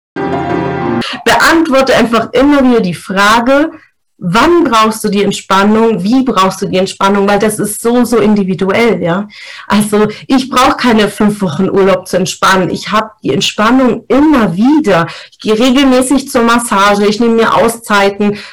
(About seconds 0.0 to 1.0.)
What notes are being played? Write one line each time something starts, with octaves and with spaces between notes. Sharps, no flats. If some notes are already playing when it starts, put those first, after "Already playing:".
F2 C#3 F3 G4
F4
F2 C#3 F3 G4
A#2 F3